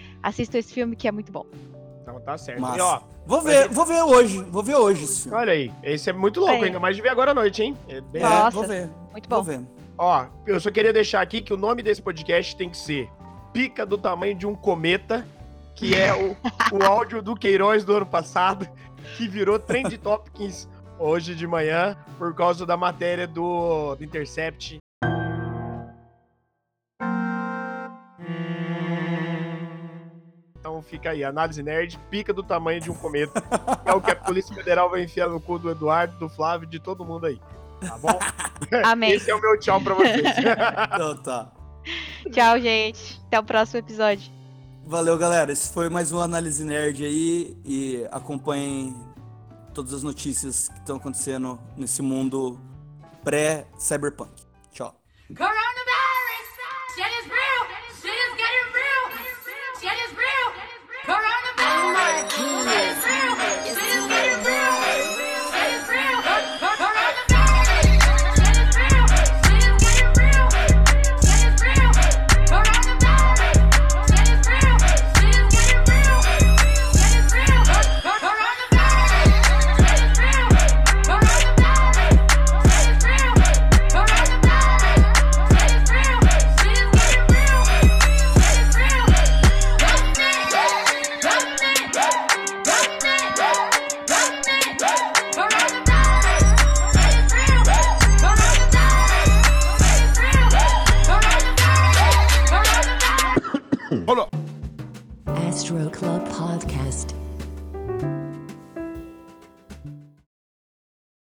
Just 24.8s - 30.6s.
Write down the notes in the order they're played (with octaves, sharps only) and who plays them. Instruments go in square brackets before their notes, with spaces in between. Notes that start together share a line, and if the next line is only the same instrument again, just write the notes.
[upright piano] D#1 A#2 E3 F#5 G6
[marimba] F#3 A#3 [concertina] C4 A#4 C5
[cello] E3 F3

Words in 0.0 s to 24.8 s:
assista esse filme que é muito bom. Então tá certo. Massa. E, ó, vou ver, vou ver hoje, vou ver hoje esse filme. olha aí, esse é muito louco, Aí. ainda mais de ver agora à noite, hein? É bem- É, Nossa, vou ver, Muito vou bom. ver. Ó, eu só queria deixar aqui que o nome desse podcast tem que ser Pica do tamanho de um cometa, que é o, o áudio do Queiroz do ano passado, que virou Trend Topics hoje de manhã, por causa da matéria do, do Intercept.